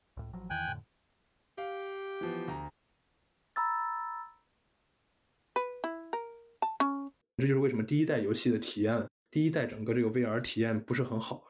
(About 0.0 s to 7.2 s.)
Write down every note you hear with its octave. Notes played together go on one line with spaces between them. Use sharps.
C#2 A2
A1 F3 F#3
E2 D#3 E3 G5 G#5 F#6
F2 A2 D3
G4 F5
E3 F3 B3
D2 A#5
A#5 B5 E6 A6
B4
E4
A#4
A5
C#4